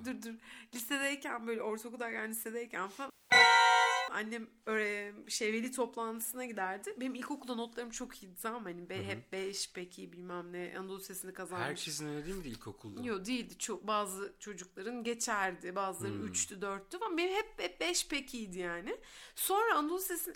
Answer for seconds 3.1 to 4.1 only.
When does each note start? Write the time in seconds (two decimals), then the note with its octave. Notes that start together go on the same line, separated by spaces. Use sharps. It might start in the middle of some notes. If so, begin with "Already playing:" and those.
3.32 A#4 C5 F#5 G5 B5 B6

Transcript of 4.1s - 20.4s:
annem öyle şey veli toplantısına giderdi. Benim ilkokulda notlarım çok iyiydi tamam hani be, hep 5 peki bilmem ne Anadolu Lisesi'ni kazanmış. Herkesin öyle değil miydi ilkokulda? Yok değildi. Çok, bazı çocukların geçerdi. Bazıların 3'tü hmm. 4'tü ama benim hep, hep 5 pekiydi yani. Sonra Anadolu Lisesi